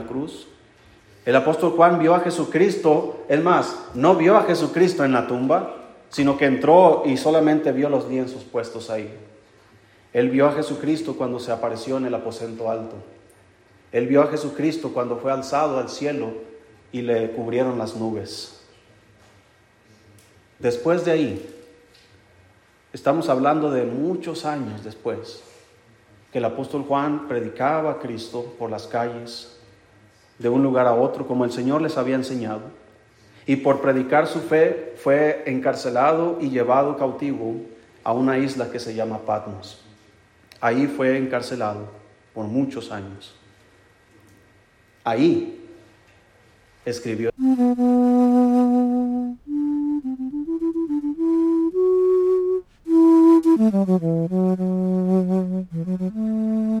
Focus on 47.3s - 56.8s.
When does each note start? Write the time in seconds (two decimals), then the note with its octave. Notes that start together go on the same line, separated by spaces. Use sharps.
47.39 C4
47.57 B3
47.77 B3
49.47 D4
50.04 C4
50.18 C4
50.32 D4
50.46 E4
50.60 E4
50.74 E4
50.88 D4
51.02 D4
51.17 E4
51.73 F#4
52.87 E4
53.44 E4
53.58 A3
53.72 G3
53.87 F#3
54.01 E3
54.29 F#3
54.58 F#3
55.71 E3
55.86 F#3
55.99 F#3
56.13 A3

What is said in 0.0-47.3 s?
cruz. El apóstol Juan vio a Jesucristo, es más, no vio a Jesucristo en la tumba, sino que entró y solamente vio los lienzos puestos ahí. Él vio a Jesucristo cuando se apareció en el aposento alto. Él vio a Jesucristo cuando fue alzado al cielo y le cubrieron las nubes. Después de ahí, estamos hablando de muchos años después, que el apóstol Juan predicaba a Cristo por las calles, de un lugar a otro como el Señor les había enseñado. Y por predicar su fe fue encarcelado y llevado cautivo a una isla que se llama Patmos. Ahí fue encarcelado por muchos años. Ahí escribió